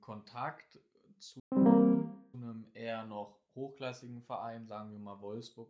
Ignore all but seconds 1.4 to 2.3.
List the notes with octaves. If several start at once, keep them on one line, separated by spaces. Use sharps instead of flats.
E3 G3 A#3 C4